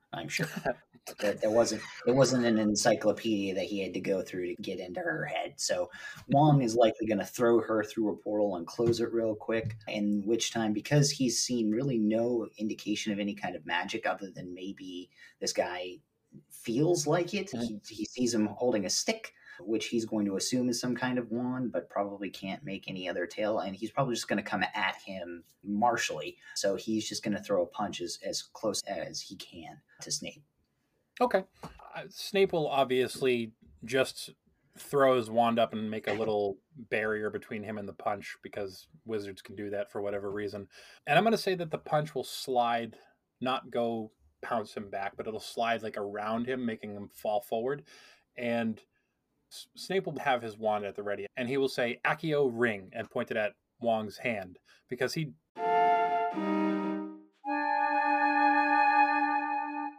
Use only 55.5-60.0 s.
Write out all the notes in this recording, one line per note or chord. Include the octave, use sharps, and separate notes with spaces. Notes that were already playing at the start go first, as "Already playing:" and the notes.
A4 F5
G3 D#4
D4 G#5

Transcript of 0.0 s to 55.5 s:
I'm sure that there wasn't it wasn't an encyclopedia that he had to go through to get into her head. So Wong is likely going to throw her through a portal and close it real quick. In which time, because he's seen really no indication of any kind of magic other than maybe this guy feels like it. Mm-hmm. He, he sees him holding a stick which he's going to assume is some kind of wand, but probably can't make any other tail. And he's probably just going to come at him martially. So he's just going to throw a punch as, as close as he can to Snape. Okay. Uh, Snape will obviously just throw his wand up and make a little barrier between him and the punch because wizards can do that for whatever reason. And I'm going to say that the punch will slide, not go pounce him back, but it'll slide like around him, making him fall forward. And Snape will have his wand at the ready, and he will say "Accio ring" and point it at Wong's hand because he